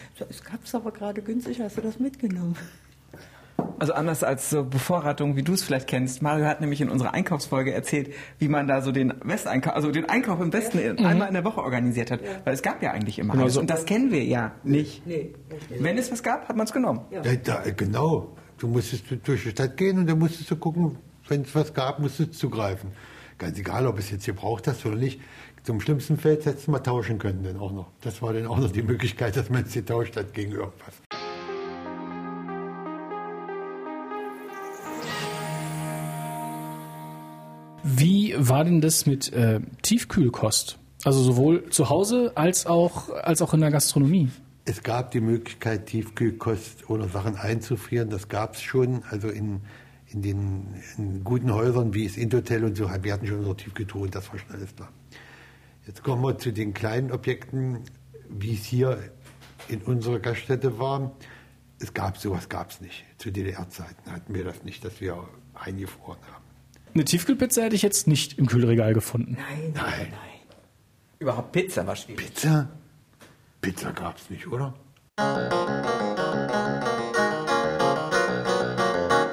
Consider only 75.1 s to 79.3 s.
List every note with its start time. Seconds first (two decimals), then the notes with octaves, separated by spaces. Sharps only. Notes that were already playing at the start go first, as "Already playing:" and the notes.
75.18 C#3 G#3
75.35 B1
75.51 A#2 F3
75.67 C#2
75.84 B2 A#3
76.00 G#2
76.17 D#3 F#3
76.32 C#2
76.49 B2 G#3
76.65 C#2
76.82 B2 A#3
76.98 A#2
77.14 G#3 D#4 F#4 A#4
77.31 D#3
77.47 A#3 C#4 F4
77.64 D#2
77.80 C#3 F3 A#3
77.96 D#3
78.12 F#3 B3 F4 A#4
78.28 B1
78.45 A#2 F#3 B3
78.60 B1
78.78 A#2 F#3 A#3
78.94 F2
79.10 D#3 A#3 C#4 F#4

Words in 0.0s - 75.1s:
so, es gab es aber gerade günstig, hast du das mitgenommen? Also anders als so Bevorratung, wie du es vielleicht kennst. Mario hat nämlich in unserer Einkaufsfolge erzählt, wie man da so den Westeinkauf, also den Einkauf im Westen in- einmal in der Woche organisiert hat. Weil es gab ja eigentlich immer Genau alles. so. Und das kennen wir ja nicht. Nee, richtig. Wenn es was gab, hat man es genommen. Ja. Da, da, genau. Du musstest durch die Stadt gehen und dann musstest du gucken, wenn es was gab, musstest du zugreifen. Ganz egal, ob es jetzt gebraucht hast oder nicht. Zum schlimmsten Feld hättest du mal tauschen können dann auch noch. Das war dann auch noch die Möglichkeit, dass man es getauscht hat gegen irgendwas. Wie war denn das mit äh, Tiefkühlkost? Also sowohl zu Hause als auch, als auch in der Gastronomie. Es gab die Möglichkeit, Tiefkühlkost oder Sachen einzufrieren. Das gab es schon. Also in, in den in guten Häusern wie das Indotel und so, wir hatten schon unser Tiefkühltruhe, das war schon alles da. Jetzt kommen wir zu den kleinen Objekten, wie es hier in unserer Gaststätte war. Es gab sowas, gab es nicht. Zu DDR-Zeiten hatten wir das nicht, dass wir eingefroren haben. Eine Tiefkühlpizza hätte ich jetzt nicht im Kühlregal gefunden. Nein, Nein. nein. Überhaupt Pizza war schwierig. Pizza? Pizza gab es nicht, oder?